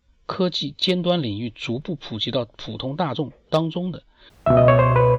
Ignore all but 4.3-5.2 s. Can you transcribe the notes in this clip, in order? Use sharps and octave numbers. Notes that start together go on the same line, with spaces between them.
C#2 B2 E5
D#5
C#5
C5
B4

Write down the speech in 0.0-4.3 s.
科技尖端领域逐步普及到普通大众当中的。